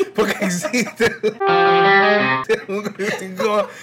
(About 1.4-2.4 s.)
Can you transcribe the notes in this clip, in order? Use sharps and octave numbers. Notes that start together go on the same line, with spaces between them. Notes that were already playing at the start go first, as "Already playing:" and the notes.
Already playing: G4
F3
F3
G3
G#3
C3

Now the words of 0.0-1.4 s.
Porque existe